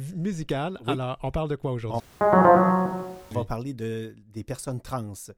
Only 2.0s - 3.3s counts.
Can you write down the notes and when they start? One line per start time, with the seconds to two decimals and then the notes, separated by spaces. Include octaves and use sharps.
2.21 G#3
2.33 F#3
2.45 F3
2.56 F#3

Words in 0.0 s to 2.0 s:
musical. Alors, on parle de quoi aujourd'hui?